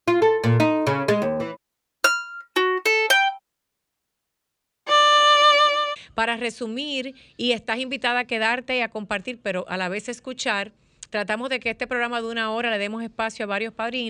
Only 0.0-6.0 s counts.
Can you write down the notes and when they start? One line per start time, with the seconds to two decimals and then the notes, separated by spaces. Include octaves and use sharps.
0.08 F4
0.22 A4
0.44 A#2
0.60 D#4
0.87 C#3
1.08 G#3
1.22 D#2
1.40 E3
2.04 F6
2.56 F#4
2.86 A4
3.10 G5
4.89 D5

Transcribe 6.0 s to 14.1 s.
Para resumir, y estás invitada a quedarte y a compartir, pero a la vez escuchar. Tratamos de que este programa de una hora le demos espacio a varios padres y